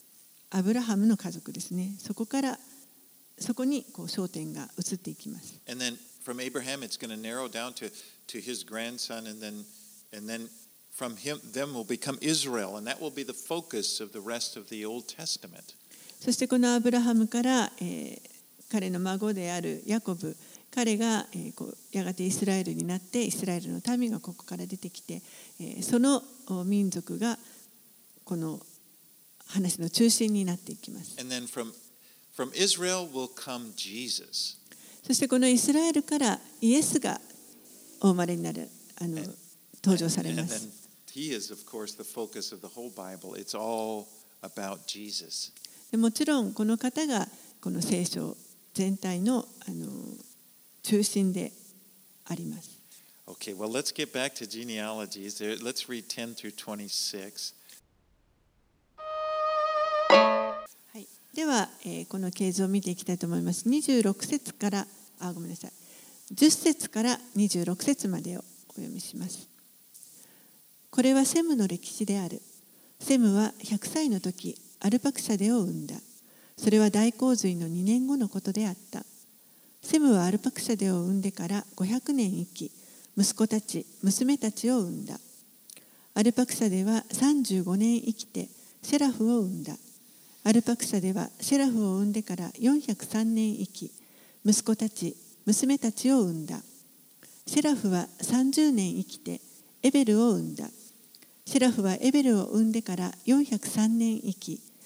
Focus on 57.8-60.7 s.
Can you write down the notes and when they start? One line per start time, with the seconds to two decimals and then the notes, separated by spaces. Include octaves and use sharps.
59.04 D#5
60.10 A3 C#5 B5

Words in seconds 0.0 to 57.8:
アブラハムの家族ですねそこからそこにこう焦点が移っていきます。そしてこのアブラハムから、え、彼の孫であるヤコブ。彼が、やがてイスラエルになってイスラエルの民がここから出てきて、えーそのお民族がこの話の中心になっていきます。From, from. そしてこのイスラエルからイエスがお生まれになるあの登場されます。もちろんこの方がこの聖書全体のあの中心であります。Okay, well, let's get back to genealogies. Let's read 10 through 26.